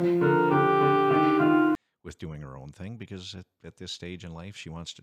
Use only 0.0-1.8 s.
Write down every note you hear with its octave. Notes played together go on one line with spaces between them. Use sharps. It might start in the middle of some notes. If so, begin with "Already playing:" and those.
Already playing: F3
D3 A#4
D3 G4
D3
D#3 G4
D#3 F4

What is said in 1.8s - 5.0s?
with doing her own thing because at, at this stage in life she wants to